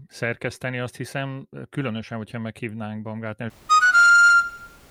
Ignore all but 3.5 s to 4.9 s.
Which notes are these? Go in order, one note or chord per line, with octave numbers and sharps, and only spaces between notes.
D#6
F#6
F6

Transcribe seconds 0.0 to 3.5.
szerkeszteni, azt hiszem, különösen, hogyha meghívnánk Baumgartner